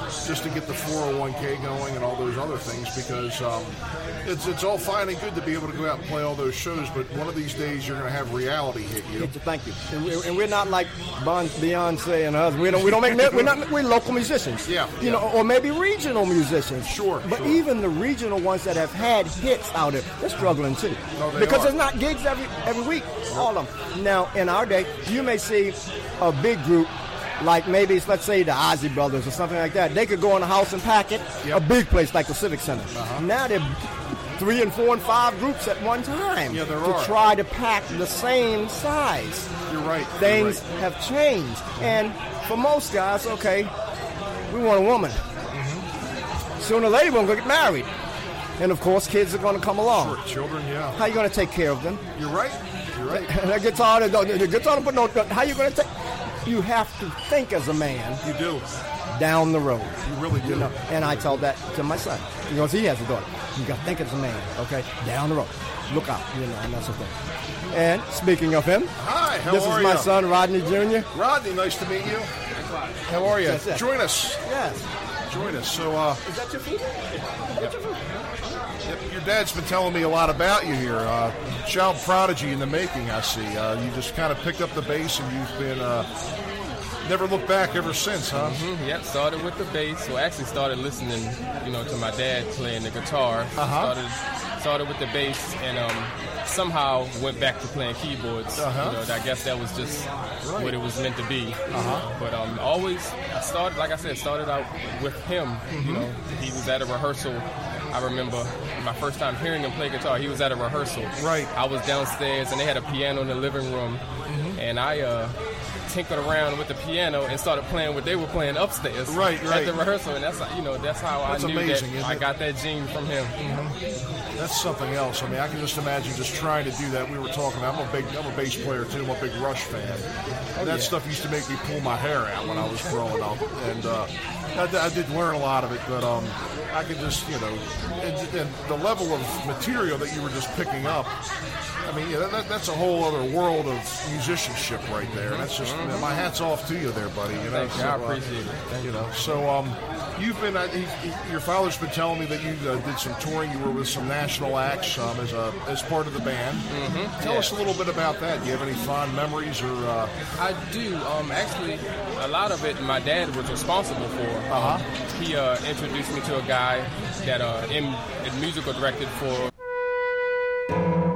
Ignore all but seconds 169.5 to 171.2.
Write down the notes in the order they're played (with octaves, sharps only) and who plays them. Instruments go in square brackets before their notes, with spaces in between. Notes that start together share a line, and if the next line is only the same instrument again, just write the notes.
[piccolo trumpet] B4
[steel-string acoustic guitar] F2 E3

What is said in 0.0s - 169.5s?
just to get the 401k going and all those other things. Because um, it's it's all fine and good to be able to go out and play all those shows, but one of these days you're going to have reality hit you. Thank you. And we're, and we're not like Bon, Beyonce and us. We don't we don't make we're not we're local musicians. Yeah, You yeah. know, or maybe regional musicians. Sure, But sure. even the regional ones that have had hits out there, they're struggling too. No, they because are. there's not gigs every every week. All of them. Now, in our day, you may see a big group. Like maybe it's, let's say the Isley Brothers or something like that. They could go in a house and pack it. Yep. A big place like the Civic Center. Uh-huh. Now they're three and four and five groups at one time Yeah, there to are. try to pack the same size You're right. you're things right. have changed. And for most guys, okay, we want a woman. Mm-hmm. Sooner or later, we're going to get married. And of course, kids are going to come along. Sure, children. Yeah, How you going to take care of them? you're right. You're right. the guitar, the, the guitar, but no, how you going to take? You have to think as a man You do. Down the road. You really do. You know, and I tell that to my son because he has a daughter. You got to think as a man, okay? Down the road, look out, you know, and that's the thing. And speaking of him, Hi. How this are is my you? son Rodney Jr. Rodney, nice to meet you. How are you? Join us. Yes. Join us. So, uh, Is that your food? your dad's been telling me a lot about you here. Uh, child prodigy in the making, I see. Uh, you just kind of picked up the bass and you've been uh, never looked back ever since, huh? Mhm, Yep, started with the bass. So I actually started listening, you know, to my dad playing the guitar. Uh-huh. Started started with the bass and um, somehow went back to playing keyboards. Uh-huh. You know, I guess that was just Right. what it was meant to be. Uh-huh. But um, always I started, like I said, started out with him. Mm-hmm. You know, he was at a rehearsal. I remember my first time hearing him play guitar. He was at a rehearsal. Right. I was downstairs and they had a piano in the living room, Mm-hmm. And I uh, tinkered around with the piano and started playing what they were playing upstairs. Right, At the rehearsal, and that's how- you know that's how That's I knew amazing, that I it? got that gene from him. That's something else. I mean, I can just imagine just trying to do that. We were talking. I'm a big, I'm a bass player too. I'm a big Rush fan. And that yeah. stuff used to make me pull my hair out when I was growing up, and uh, I, I did learn a lot of it. But um, I could just, you know, and, and the level of material that you were just picking up. I mean, yeah, that, that's a whole other world of musicianship right there. That's just know, my hats off to you there, buddy. You know, you. I uh, appreciate it. Thank you know, so um, you've been. Uh, he, he- your father's been telling me that you uh, did some touring. You were with some national acts um, as a as part of the band. Mm-hmm. Tell yeah. us a little bit about that. Do you have any fond memories or? Uh, I do. Um, actually, a lot of it my dad was responsible for. Um, Uh-huh. He uh, introduced me to a guy that uh, in, in musical directed for